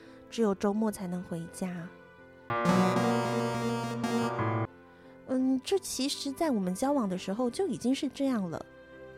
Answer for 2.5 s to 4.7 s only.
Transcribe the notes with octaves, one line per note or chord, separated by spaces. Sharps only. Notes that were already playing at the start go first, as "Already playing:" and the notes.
Already playing: A#2
F3
B2 F#3
B2 A#3
B2 A#3
A#2
A2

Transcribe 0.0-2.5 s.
只有周末才能回家。